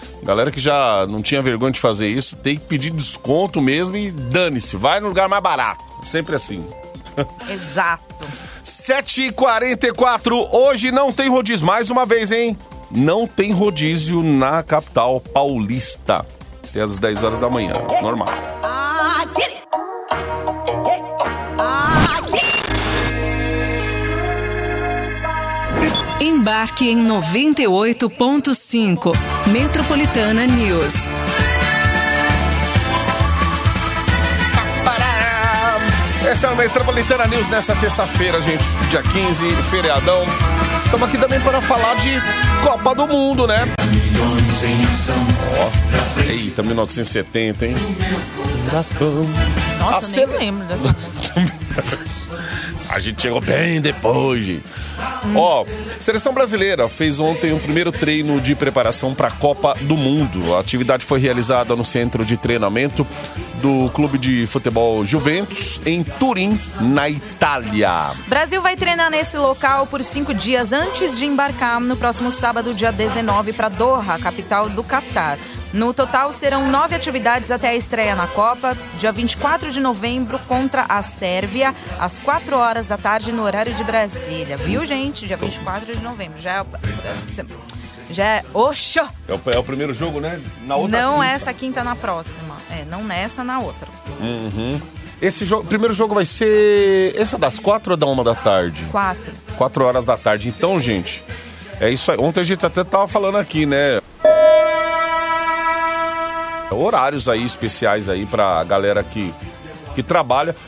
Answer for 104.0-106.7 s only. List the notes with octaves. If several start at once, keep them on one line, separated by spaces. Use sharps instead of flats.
E4 D#5